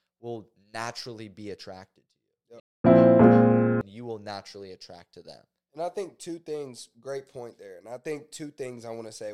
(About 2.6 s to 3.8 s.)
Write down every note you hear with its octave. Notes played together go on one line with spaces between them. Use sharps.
A#2 F3 C4 E4
A#2 G#3 C4 F4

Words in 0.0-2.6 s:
will naturally be attracted. Yep.